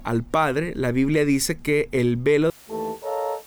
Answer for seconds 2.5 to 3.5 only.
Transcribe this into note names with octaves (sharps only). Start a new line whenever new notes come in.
D#2 E3 A3 G4 A4 A5
A4 A#4 C#5 D#5 F5 A#5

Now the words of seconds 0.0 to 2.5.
al Padre, la Biblia dice que el velo